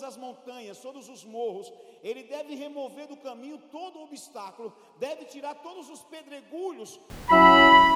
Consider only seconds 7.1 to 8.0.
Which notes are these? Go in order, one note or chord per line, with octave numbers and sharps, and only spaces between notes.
F#3 C#4 E4 B5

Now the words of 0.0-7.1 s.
as montanhas, todos os morros, ele deve remover do caminho todo o obstáculo, deve tirar todos os pedregulhos,